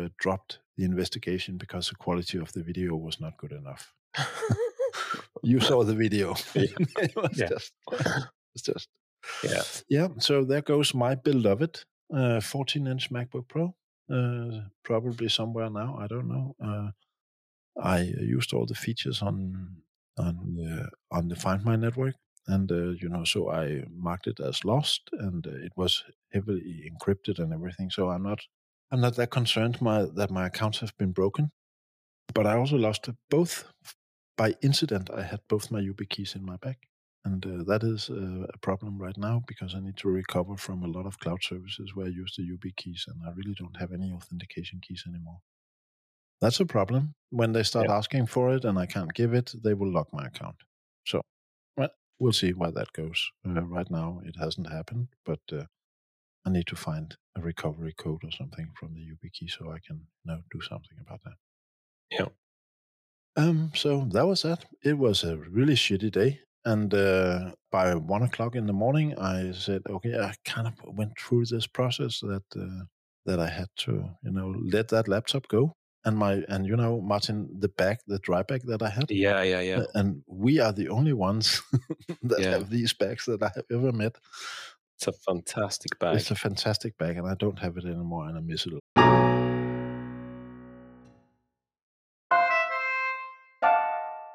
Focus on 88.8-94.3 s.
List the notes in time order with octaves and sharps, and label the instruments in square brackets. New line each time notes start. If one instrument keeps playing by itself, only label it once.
[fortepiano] B1 F#3 G#5 A#5 D6
[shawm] C5 [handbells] F5 C6 F#6
[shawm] E5
C5
[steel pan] D#5 F5 F#5 A5 D6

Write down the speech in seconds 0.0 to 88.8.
uh, dropped the investigation because the quality of the video was not good enough. you saw the video. it was yeah. just, it's just, yeah, yeah. So there goes my beloved uh, 14 inch MacBook Pro. Uh, probably somewhere now. I don't know. Uh, I used all the features on on uh, on the Find My network, and uh, you know, so I marked it as lost, and uh, it was heavily encrypted and everything. So I'm not I'm not that concerned my, that my accounts have been broken. But I also lost both by incident, I had both my YubiKeys in my bag. And uh, that is uh, a problem right now because I need to recover from a lot of cloud services where I use the YubiKeys and I really don't have any authentication keys anymore. That's a problem. When they start yeah. asking for it and I can't give it, they will lock my account. So, well, see where that goes. Uh, right now, it hasn't happened, but uh, I need to find a recovery code or something from the YubiKey so I can you know, do something about that. Yeah. Um, so that was that. It was a really shitty day. And uh, by one o'clock in the morning, I said, okay, I kind of went through this process that uh, that I had to, you know, let that laptop go. And my and you know, Martin, the bag, the dry bag that I had. Yeah, yeah, yeah. And we are the only ones that yeah. have these bags that I have ever met. It's a fantastic bag. It's a fantastic bag, and I don't have it anymore, and I miss it a